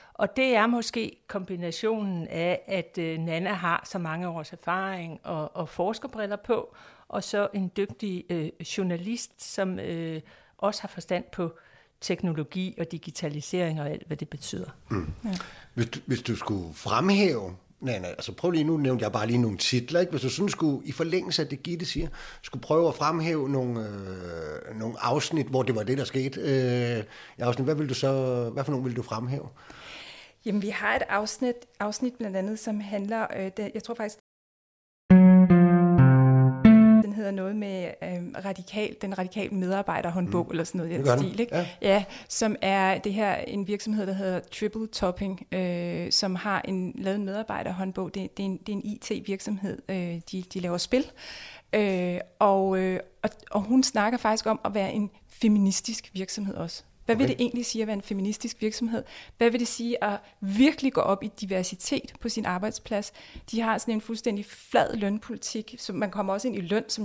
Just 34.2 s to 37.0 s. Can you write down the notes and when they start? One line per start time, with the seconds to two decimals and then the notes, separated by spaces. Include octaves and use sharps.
35.10 F#3
35.50 F3
35.98 C3
36.65 A3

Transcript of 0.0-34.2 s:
og det er måske kombinationen af, at øh, Nana har så mange års erfaring og, og forskerbriller på, og så en dygtig øh, journalist, som øh, også har forstand på teknologi og digitalisering og alt, hvad det betyder. Mm. Ja. Hvis, du, hvis du skulle fremhæve Nej, nej, altså prøv lige nu, nævnte jeg bare lige nogle titler, ikke? Hvis du sådan skulle, i forlængelse af det Gitte siger, skulle prøve at fremhæve nogle, øh, nogle afsnit, hvor det var det, der skete. Øh, afsnit, hvad, vil du så, hvad for nogle vil du fremhæve? Jamen, vi har et afsnit, afsnit blandt andet, som handler, øh, det, jeg tror faktisk,